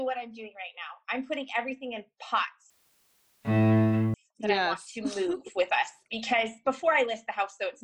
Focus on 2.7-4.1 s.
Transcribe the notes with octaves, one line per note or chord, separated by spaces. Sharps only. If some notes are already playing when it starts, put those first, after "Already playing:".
A2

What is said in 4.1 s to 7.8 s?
that I want to move with us because before I list the house, so it's